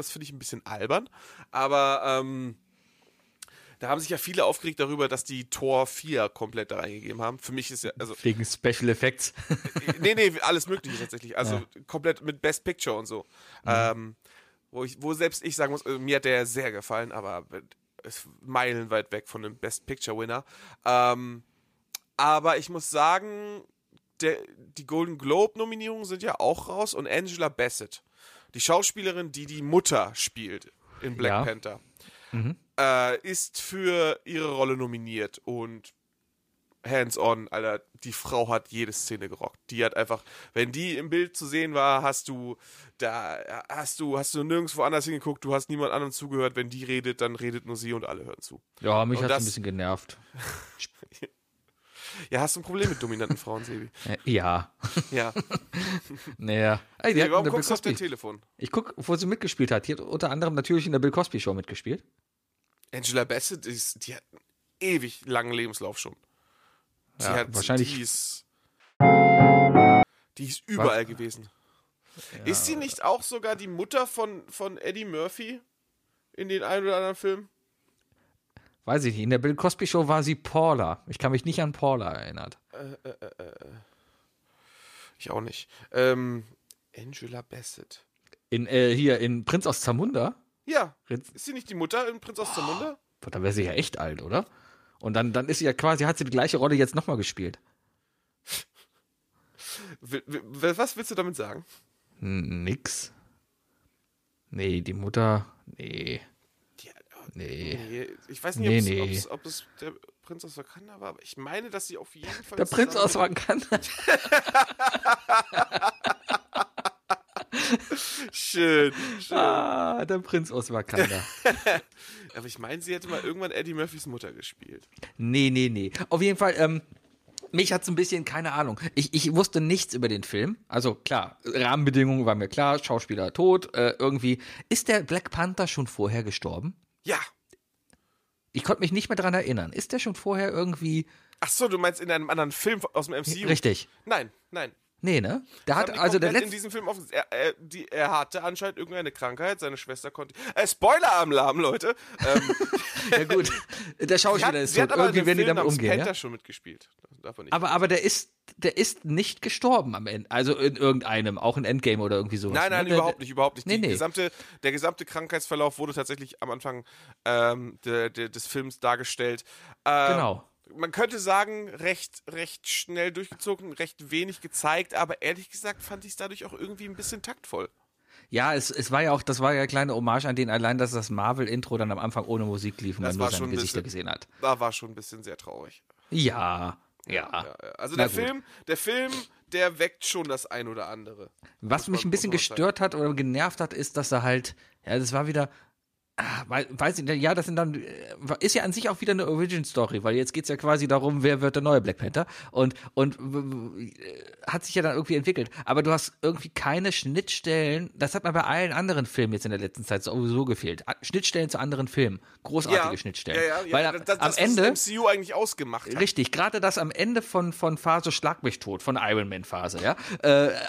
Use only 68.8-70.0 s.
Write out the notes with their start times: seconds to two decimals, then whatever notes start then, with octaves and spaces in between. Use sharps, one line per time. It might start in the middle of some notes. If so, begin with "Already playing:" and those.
69.00 C#3 F#3 A3 C4 F5
69.38 C#3 F#3 A3 C4
69.74 A2 F#3 A3 C4 D#4 F#5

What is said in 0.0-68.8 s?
Das finde ich ein bisschen albern. Aber ähm, da haben sich ja viele aufgeregt darüber, dass die Tor 4 komplett da reingegeben haben. Für mich ist ja, also Wegen Special Effects. nee, nee, alles mögliche tatsächlich. Also komplett mit Best Picture und so. Ähm, wo, ich, wo selbst ich sagen muss, äh, mir hat der sehr gefallen, aber ist meilenweit weg von dem Best Picture Winner. Ähm, aber ich muss sagen, der, die Golden Globe Nominierungen sind ja auch raus und Angela Bassett, die Schauspielerin, die die Mutter spielt in Black Ja. Panther, äh, ist für ihre Rolle nominiert und hands-on, Alter, die Frau hat jede Szene gerockt. Die hat einfach, wenn die im Bild zu sehen war, hast du, da hast du, hast du nirgendwo anders hingeguckt, du hast niemand anderem zugehört. Wenn die redet, dann redet nur sie und alle hören zu. Ja, mich hat ein bisschen genervt. Ja, hast du ein Problem mit dominanten Frauen, Sebi? Äh, Ja. Ja. Naja. Ey, die Nee, warum guckst du auf dein. Telefon? Ich guck, wo sie mitgespielt hat. Die hat unter anderem natürlich in der Bill Cosby Show mitgespielt. Angela Bassett ist, die hat einen ewig langen Lebenslauf schon. Die Ja, hat, wahrscheinlich- die ist,